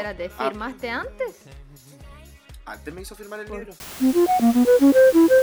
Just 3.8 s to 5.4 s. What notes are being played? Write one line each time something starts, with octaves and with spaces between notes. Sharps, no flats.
C4
F4
F#5
A#3
B3
B4
C#4
C5
E4
C5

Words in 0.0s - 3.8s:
espérate. Ah, ¿Firmaste antes? antes me hizo firmar el ¿Por libro.